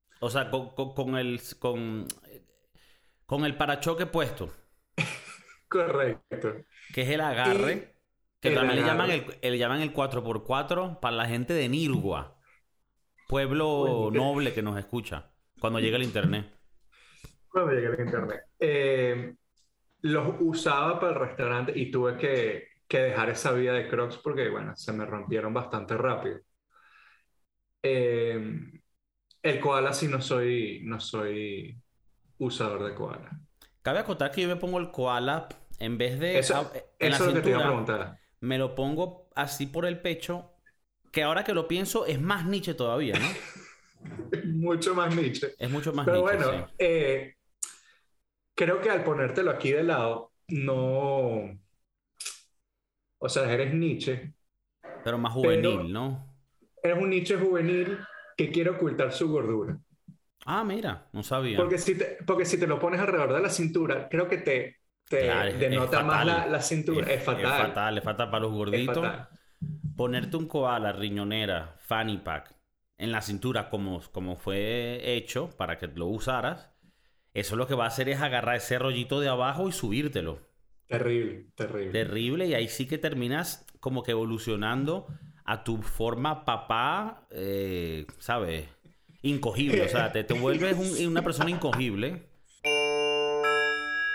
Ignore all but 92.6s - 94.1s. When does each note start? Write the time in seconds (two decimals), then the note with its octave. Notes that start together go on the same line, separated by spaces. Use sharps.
92.65 D3 D7 F7
93.44 E6 G#6 D7